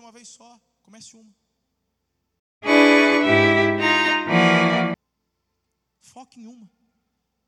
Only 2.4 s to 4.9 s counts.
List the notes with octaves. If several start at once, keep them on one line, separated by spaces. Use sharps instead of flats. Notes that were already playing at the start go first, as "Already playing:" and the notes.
D4 E4 G#4 B4 D5 C#6
G#2 E4 G4 E5
D#4 F4 A#5
E3 F3 A#3 F#4 D5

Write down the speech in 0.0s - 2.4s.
uma vez só. Comece uma.